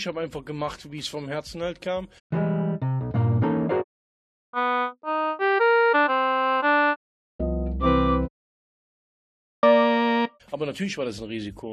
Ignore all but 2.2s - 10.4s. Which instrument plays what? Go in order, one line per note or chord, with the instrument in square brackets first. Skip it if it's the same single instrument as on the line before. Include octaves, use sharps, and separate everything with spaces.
[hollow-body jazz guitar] E3 F3 G3 G#3
C3
B1
G2 A#2 A#3
E3 A#3 C#4 D#4 A4
F#4 G#4 A#4 C5 D5 F5
[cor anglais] B3
D#4
G4
A#4
D4
C4
D4
[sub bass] C2 [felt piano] F3 B3 D#5
[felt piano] C3 E3 [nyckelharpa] C4 B4 [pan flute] D6
[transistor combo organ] A#3 [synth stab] D5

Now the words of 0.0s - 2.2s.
Ich habe einfach gemacht, wie es vom Herzen halt kam.